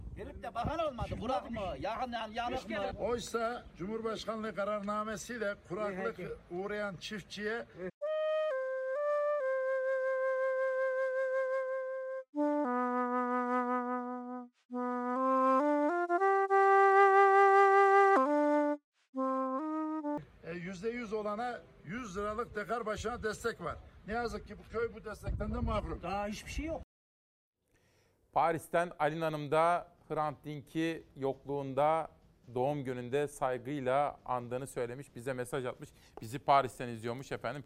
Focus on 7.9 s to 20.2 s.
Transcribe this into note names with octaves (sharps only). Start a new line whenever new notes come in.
D5
D#5
C5
D5
C5
D4
B3
B3
C4
D4
F4
F4
G4
G4
C4
D4
C4
D#4
D4